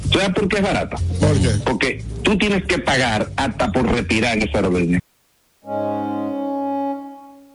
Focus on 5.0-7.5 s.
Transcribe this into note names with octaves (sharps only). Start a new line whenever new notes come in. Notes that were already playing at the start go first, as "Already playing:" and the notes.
G#2 G#3 C#4